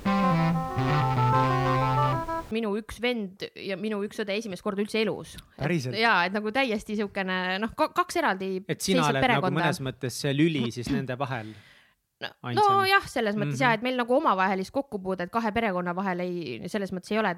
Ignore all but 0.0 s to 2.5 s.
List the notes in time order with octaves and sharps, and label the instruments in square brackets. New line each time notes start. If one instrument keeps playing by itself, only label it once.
[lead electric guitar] G3 [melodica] C5
[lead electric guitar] F#3 [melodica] C4
[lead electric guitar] E3
[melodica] C4
C4
F#4
[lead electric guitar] C3
[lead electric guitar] D3 [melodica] C4
[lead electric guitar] C3 [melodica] A4
[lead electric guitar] B2 [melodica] A4
[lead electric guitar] C3 [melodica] C5
[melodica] F#4
C5
A4
D5
E4
E4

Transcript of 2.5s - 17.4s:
minu üks vend ja minu üks õde esimest korda üldse elus. ja, et nagu täiesti siukene noh, kaks eraldi. et sina oled perekonda. nagu mõnes mõttes see lüli siis nende vahel nojah, selles mõttes mm -hmm. ja, et meil nagu omavahelist kokkupuudet kahe perekonna vahel ei, selles mõttes ei ole, et